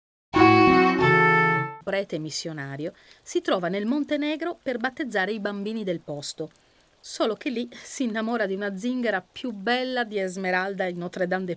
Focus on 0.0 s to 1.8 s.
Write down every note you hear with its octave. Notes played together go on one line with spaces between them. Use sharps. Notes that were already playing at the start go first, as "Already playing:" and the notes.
A2 E4 F#4 G5
F#3 C4 E4
C#3 E3 F#4 A4